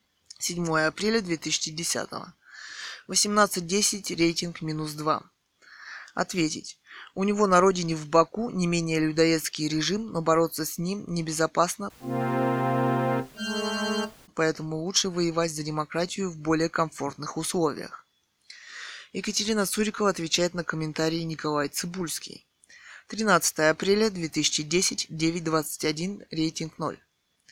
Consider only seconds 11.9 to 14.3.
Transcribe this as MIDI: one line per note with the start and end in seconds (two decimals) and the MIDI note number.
12.03 13.19 48
12.03 13.19 58
12.03 13.19 60
12.03 13.19 65
13.37 14.04 56
13.37 14.04 57
13.37 14.04 89
13.37 14.04 91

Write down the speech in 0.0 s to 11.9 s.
7 апреля 2010. 18.10, рейтинг минус 2. Ответить. У него на родине в Баку не менее людоедский режим, но бороться с ним небезопасно,